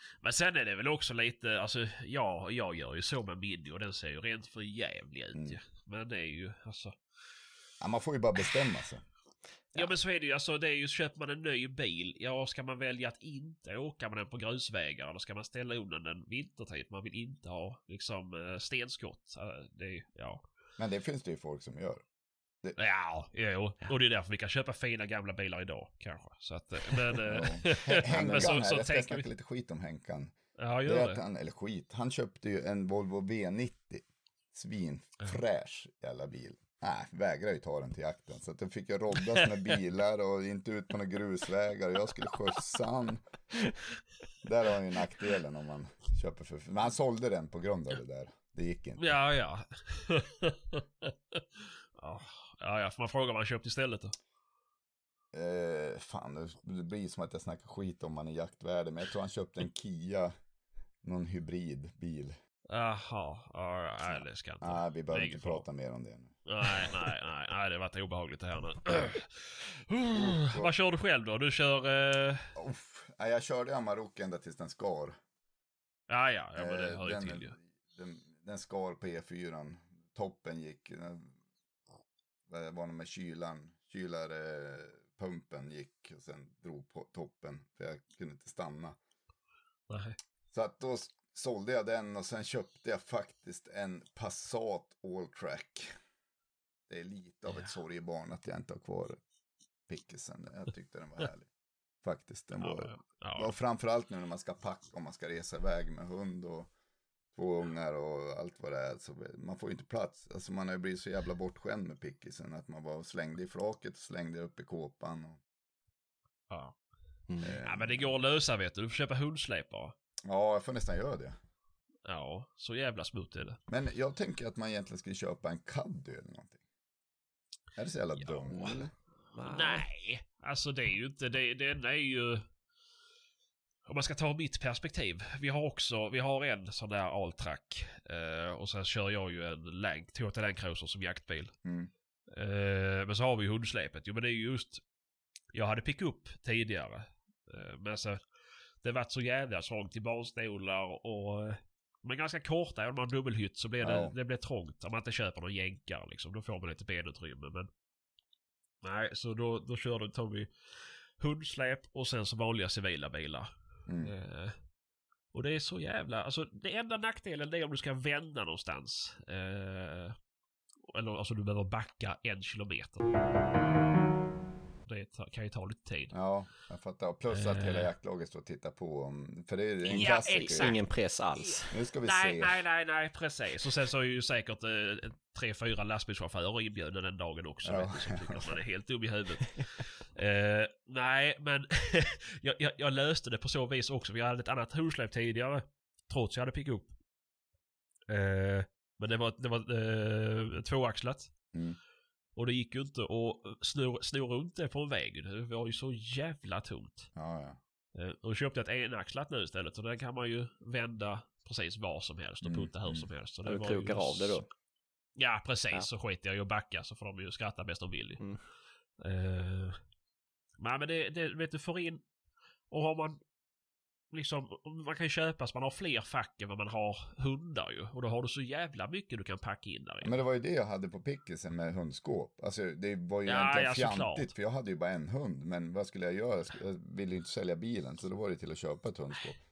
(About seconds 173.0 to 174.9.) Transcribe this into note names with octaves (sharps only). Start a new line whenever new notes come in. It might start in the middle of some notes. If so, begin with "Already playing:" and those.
Already playing: A#2
C2
C2
D#2
D#2
F#3